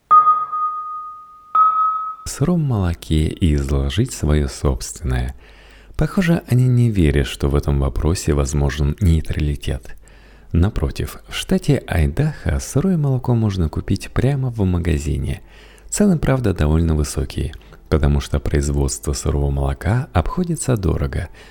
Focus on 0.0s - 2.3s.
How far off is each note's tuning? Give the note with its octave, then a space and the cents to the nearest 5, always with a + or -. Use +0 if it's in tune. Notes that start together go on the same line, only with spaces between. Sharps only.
D#6 -5
D#6 +45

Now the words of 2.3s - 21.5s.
сыром молоке и изложить свое собственное. Похоже, они не верят, что в этом вопросе возможен нейтралитет. Напротив, в штате Айдахо сырое молоко можно купить прямо в магазине. Цены, правда, довольно высокие, потому что производство сырого молока обходится дорого.